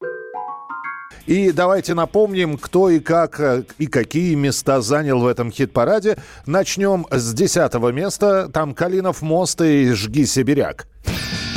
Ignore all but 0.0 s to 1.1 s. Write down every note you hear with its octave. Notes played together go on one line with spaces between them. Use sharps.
F#4 G4 A4 B4 G6
F#5 G#5 A#5 B5
C#6
A#5 C6 D#6 F6
C#6 F6 G6 G#6 C7 C#7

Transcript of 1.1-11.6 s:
И давайте напомним, кто и как э, и какие места занял в этом хит-параде. Начнем с 10 места. Там Калинов мост и Жги Сибиряк.